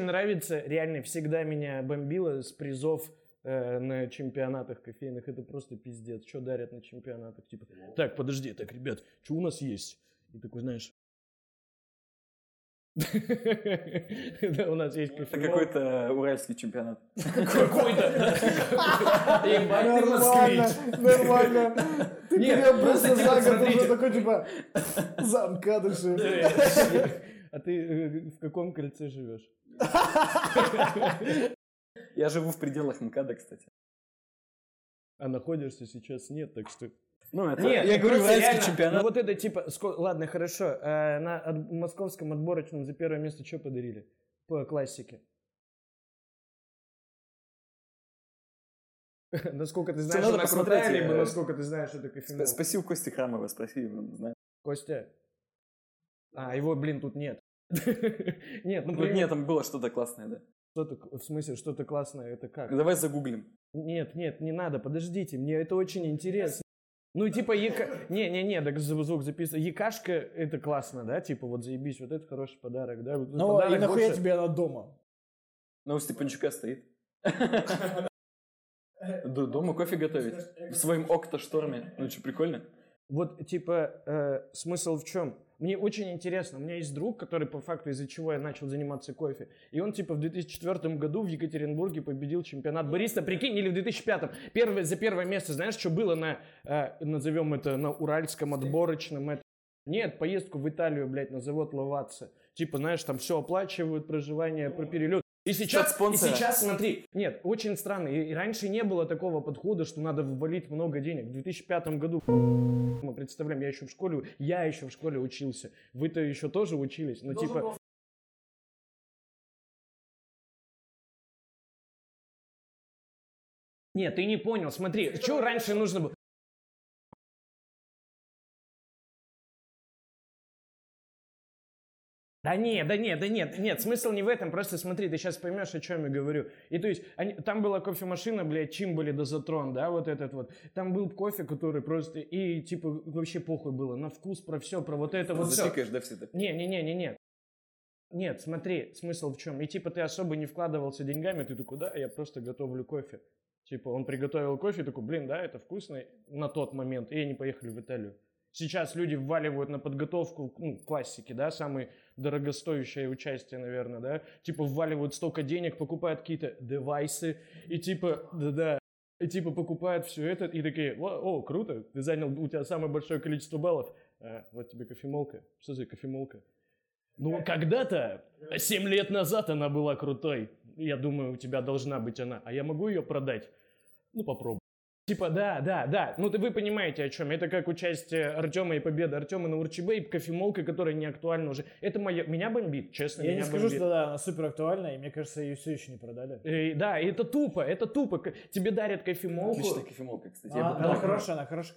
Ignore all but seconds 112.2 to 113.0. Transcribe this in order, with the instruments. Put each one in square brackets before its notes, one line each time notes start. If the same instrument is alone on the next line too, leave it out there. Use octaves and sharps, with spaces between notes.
[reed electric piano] B2 B3 A#4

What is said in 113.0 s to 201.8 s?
мы представляем, я еще в школе, я еще в школе учился. Вы-то еще тоже учились, но типа... Нет, ты не понял, смотри, что раньше нужно было? Да нет, да нет, да нет, нет, смысл не в этом, просто смотри, ты сейчас поймешь, о чем я говорю. И то есть, они- там была кофемашина, блядь, Чимбали Дозатрон, да, вот этот вот. Там был кофе, который просто, и типа вообще похуй было, на вкус, про все, про вот это вот все. Да, все это? Не-не-не-не-не. Нет, смотри, смысл в чем. И типа ты особо не вкладывался деньгами, ты такой, да, я просто готовлю кофе. Типа он приготовил кофе, такой, блин, да, это вкусно на тот момент, и они поехали в Италию. Сейчас люди вваливают на подготовку, ну, классики, да, самые дорогостоящее участие, наверное, да, типа вваливают столько денег, покупают какие-то девайсы, и типа, да-да, и типа покупают все это, и такие, о, о, круто, ты занял, у тебя самое большое количество баллов, а, вот тебе кофемолка, что за кофемолка? Ну, когда-то, 7 лет назад она была крутой, я думаю, у тебя должна быть она, а я могу ее продать? Ну, попробуй. Типа, да, да, да. Ну, вы понимаете, о чем. Это как участие Артема и победа Артема на Урчебе, и кофемолка, которая не актуальна уже. Это моя, меня бомбит, честно. Я меня не скажу, бомбит. что да, она супер актуальна, и мне кажется, ее все еще не продали. Э, да, и это тупо, это тупо. Тебе дарят кофемолку. Отличная кофемолка, кстати. А, она да. хорошая, она хорошая